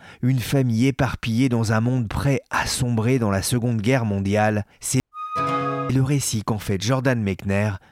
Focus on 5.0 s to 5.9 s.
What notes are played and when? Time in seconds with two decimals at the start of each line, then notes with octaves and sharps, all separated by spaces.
5.14 D#6
5.35 C#3 E4 B4
5.47 C#4 F5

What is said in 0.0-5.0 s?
une famille éparpillée dans un monde prêt à sombrer dans la Seconde Guerre mondiale, c'est